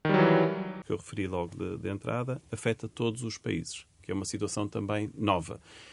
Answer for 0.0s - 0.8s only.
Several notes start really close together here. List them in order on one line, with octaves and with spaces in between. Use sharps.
D#3 G3 F#3 E3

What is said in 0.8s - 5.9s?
que eu referi logo de, de entrada, afeta todos os países, que é uma situação também nova.